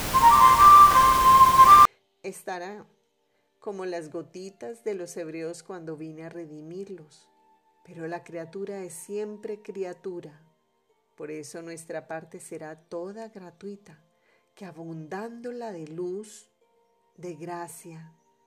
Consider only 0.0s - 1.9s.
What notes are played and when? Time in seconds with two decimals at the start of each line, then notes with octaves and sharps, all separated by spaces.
0.14 C6
0.22 A#5
0.31 D6
0.39 C6
0.58 D6
0.90 D6
0.94 C6
1.57 C6
1.67 D6